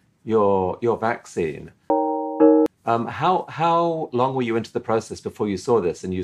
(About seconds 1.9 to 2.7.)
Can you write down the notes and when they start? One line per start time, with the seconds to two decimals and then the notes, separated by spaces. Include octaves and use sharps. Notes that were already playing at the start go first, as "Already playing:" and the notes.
Already playing: D#4 A#4 C#5 G5 A#5
2.40 D#4 A#4 C#5